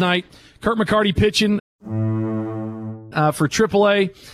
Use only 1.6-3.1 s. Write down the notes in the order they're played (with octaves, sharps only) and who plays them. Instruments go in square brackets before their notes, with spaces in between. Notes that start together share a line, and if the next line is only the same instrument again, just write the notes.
[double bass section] A2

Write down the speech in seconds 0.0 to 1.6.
night. Kirk McCarty pitching